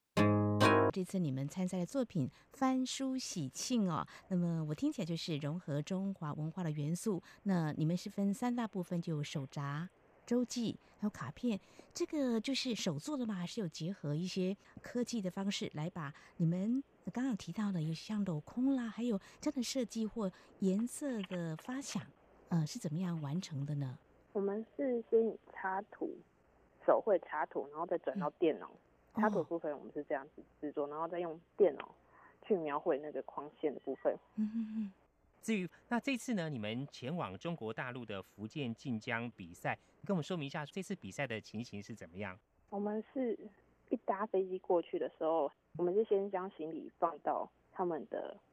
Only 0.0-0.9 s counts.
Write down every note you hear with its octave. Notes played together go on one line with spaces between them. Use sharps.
G#2 G#3
C4 D#4 E4 F#4 A#4 G#5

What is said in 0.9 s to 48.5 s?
这次你们参赛的作品《翻书喜庆》哦，那么我听起来就是融合中华文化的元素。那你们是分三大部分，就有手札、周记，还有卡片。这个就是手做的吗？还是有结合一些科技的方式来把你们刚刚提到的，有像镂空啦，还有这样的设计或颜色的发想，呃，是怎么样完成的呢？我们是先以插图。手绘插图，然后再转到电脑插图部分，我们是这样子制作，然后再用电脑去描绘那个框线的部分。嗯嗯嗯。至于那这次呢，你们前往中国大陆的福建晋江比赛，跟我们说明一下这次比赛的情形是怎么样？我们是一搭飞机过去的时候，我们是先将行李放到他们的